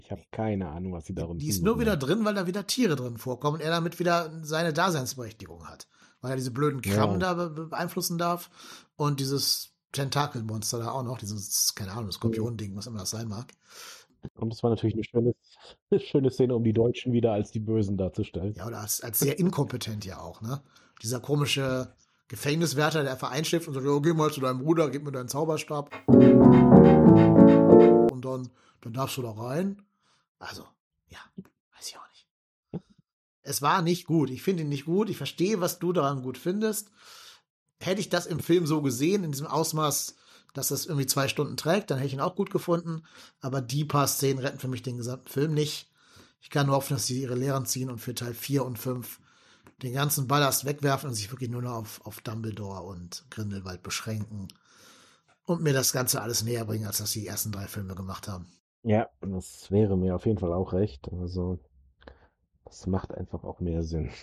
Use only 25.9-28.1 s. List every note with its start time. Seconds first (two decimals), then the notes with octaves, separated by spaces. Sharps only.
26.08 C2 B2 G#3 C#4
26.40 C#2 C#3 F#3 B3
26.72 D#2 D#3 F#3
27.04 A2 E3 A3
27.36 E3 A3 C#4
27.68 F3 A#3 D4 F4 A4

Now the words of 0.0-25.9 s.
Ich habe keine Ahnung, was sie darum Die ist nur wieder drin, weil da wieder Tiere drin vorkommen und er damit wieder seine Daseinsberechtigung hat. Weil er diese blöden Krabben ja. da beeinflussen darf und dieses Tentakelmonster da auch noch, dieses, keine Ahnung, Skorpion-Ding, was immer das sein mag. Und es war natürlich eine schöne, eine schöne Szene, um die Deutschen wieder als die Bösen darzustellen. Ja, oder als, als sehr inkompetent ja auch, ne? Dieser komische Gefängniswärter, der vereinschifft und sagt, ja, geh mal zu deinem Bruder, gib mir deinen Zauberstab